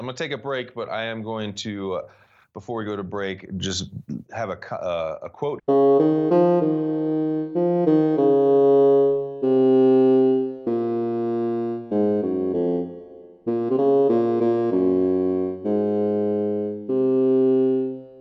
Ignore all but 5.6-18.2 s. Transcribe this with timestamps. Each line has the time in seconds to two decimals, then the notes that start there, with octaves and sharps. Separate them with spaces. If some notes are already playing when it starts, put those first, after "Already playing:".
5.68 C#3
5.99 D#3
6.30 F3
6.61 D#3
7.55 F3
7.86 D#3
8.17 C#3
9.42 C3
10.67 A#2
11.91 G#2
12.22 F#2
12.53 F2
13.46 A#2
13.70 C3
13.78 C#3
14.09 A#2
14.40 A#2
14.71 F#2
15.64 G#2
16.89 C3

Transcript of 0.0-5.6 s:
going to take a break, but I am going to, uh, before we go to break, just have a uh, a quote